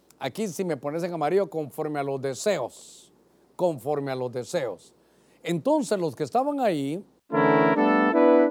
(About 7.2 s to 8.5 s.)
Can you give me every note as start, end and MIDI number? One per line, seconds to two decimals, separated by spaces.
7.33 7.74 50
7.33 7.74 52
7.33 7.74 57
7.33 7.74 61
7.33 7.74 64
7.33 7.74 70
7.76 8.10 55
7.76 8.10 57
7.76 8.10 59
7.76 8.10 62
7.76 8.10 69
8.13 8.46 59
8.13 8.46 62
8.13 8.46 64
8.13 8.46 71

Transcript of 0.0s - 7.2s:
Aquí si me pones en amarillo, conforme a los deseos conforme a los deseos. Entonces los que estaban ahí